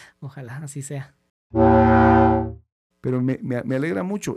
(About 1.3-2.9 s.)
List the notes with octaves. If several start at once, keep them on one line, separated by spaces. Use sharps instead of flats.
D#2 A2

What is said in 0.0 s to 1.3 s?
ojalá así sea.